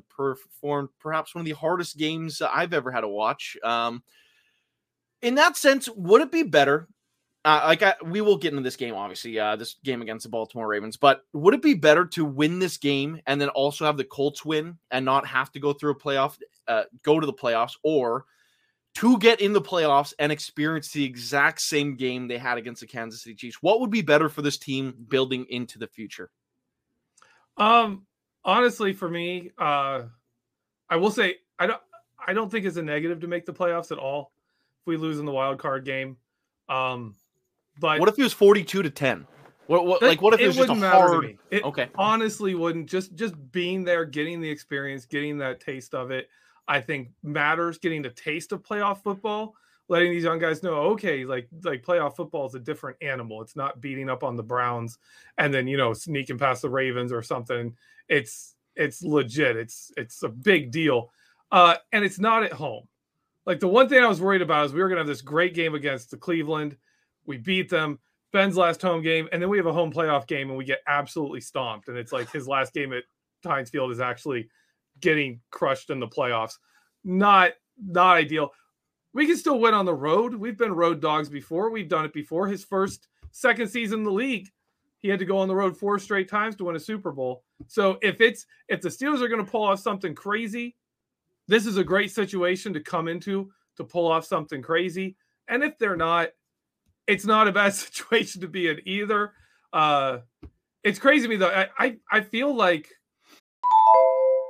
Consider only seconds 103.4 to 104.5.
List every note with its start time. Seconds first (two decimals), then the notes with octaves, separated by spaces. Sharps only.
103.63 B5
103.71 A5
103.79 B5
103.87 E5
103.94 C5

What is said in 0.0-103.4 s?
performed perhaps one of the hardest games I've ever had to watch. Um, in that sense, would it be better? Uh, like I, we will get into this game, obviously, uh, this game against the Baltimore Ravens. But would it be better to win this game and then also have the Colts win and not have to go through a playoff, uh, go to the playoffs, or to get in the playoffs and experience the exact same game they had against the Kansas City Chiefs? What would be better for this team building into the future? Um, honestly, for me, uh, I will say I don't I don't think it's a negative to make the playoffs at all if we lose in the wild card game. Um, but what if it was forty-two to ten? What, what like what if it, it was just a wouldn't matter to hard? It okay, honestly wouldn't just just being there, getting the experience, getting that taste of it. I think matters. Getting the taste of playoff football, letting these young guys know, okay, like like playoff football is a different animal. It's not beating up on the Browns and then you know sneaking past the Ravens or something. It's it's legit. It's it's a big deal, uh, and it's not at home. Like the one thing I was worried about is we were to have this great game against the Cleveland. We beat them. Ben's last home game, and then we have a home playoff game, and we get absolutely stomped. And it's like his last game at Heinz Field is actually getting crushed in the playoffs. Not not ideal. We can still win on the road. We've been road dogs before. We've done it before. His first second season in the league, he had to go on the road four straight times to win a Super Bowl. So if it's if the Steelers are going to pull off something crazy, this is a great situation to come into to pull off something crazy. And if they're not, it's not a bad situation to be in either. Uh, it's crazy to me though. I, I I feel like